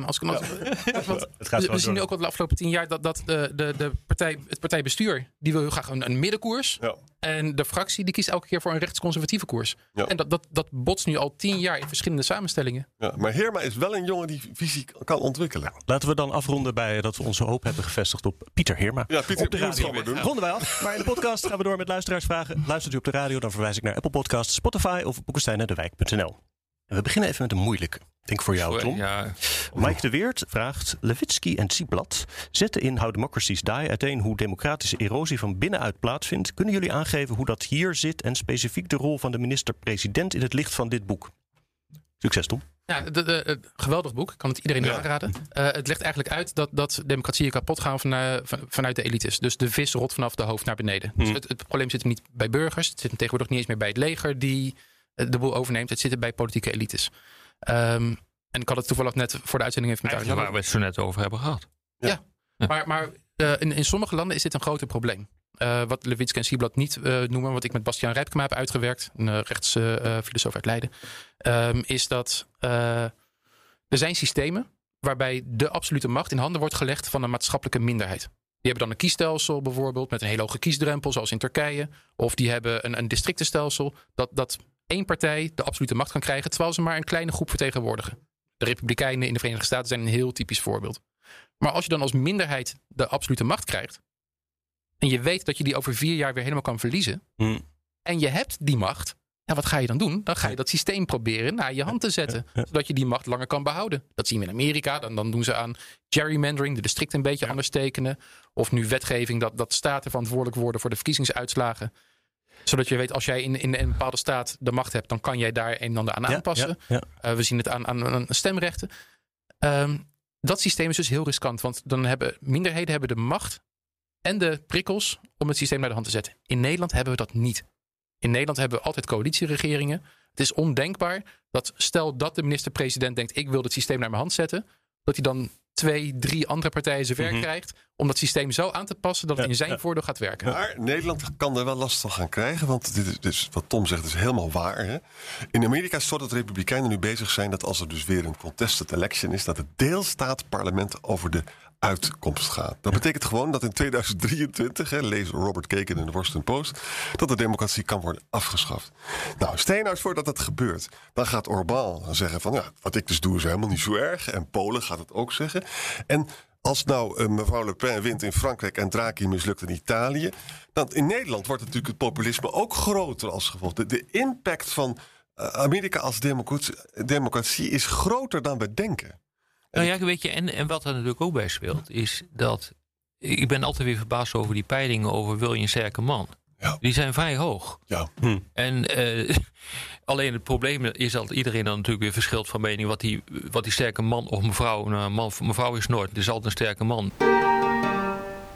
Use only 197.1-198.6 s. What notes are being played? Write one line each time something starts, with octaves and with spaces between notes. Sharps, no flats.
A#3 G4 A#4
A#3
A#3
G3